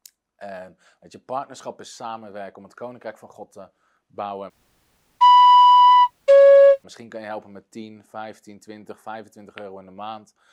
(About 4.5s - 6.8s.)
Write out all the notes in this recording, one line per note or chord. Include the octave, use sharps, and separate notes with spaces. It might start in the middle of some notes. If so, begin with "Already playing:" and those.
B5
C#5